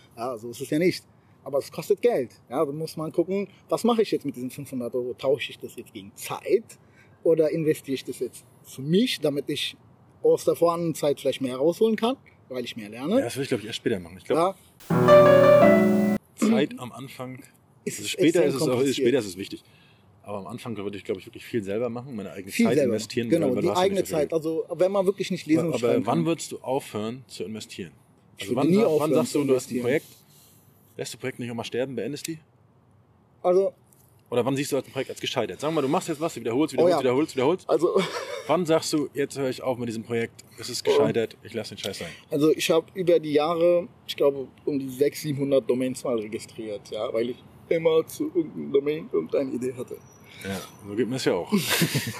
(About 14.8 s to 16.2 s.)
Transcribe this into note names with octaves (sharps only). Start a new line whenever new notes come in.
E2 B2 F#3
D5
C#5
D5
G#2 F#3 E5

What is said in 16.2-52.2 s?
ja. Zeit am Anfang, ist also später ist es auch, später ist es wichtig. Aber am Anfang würde ich, glaube ich, wirklich viel selber machen, meine eigene viel Zeit selber. investieren. Genau, die eigene Zeit. Also wenn man wirklich nicht lesen aber, aber wann würdest du aufhören zu investieren? Also wann, wann sagst du, du hast ein Projekt, lässt du Projekt nicht auch mal sterben, beendest die? Also oder wann siehst du das Projekt als gescheitert? Sagen wir mal, du machst jetzt was, du wiederholst, wiederholst, oh ja. wiederholst, wiederholst. Also wann sagst du, jetzt höre ich auf mit diesem Projekt, es ist gescheitert, ich lasse den Scheiß sein? Also ich habe über die Jahre, ich glaube, um die 600, 700 Domains mal registriert, ja, weil ich immer zu irgendeinem Domain irgendeine Idee hatte. Ja, so gibt es ja auch.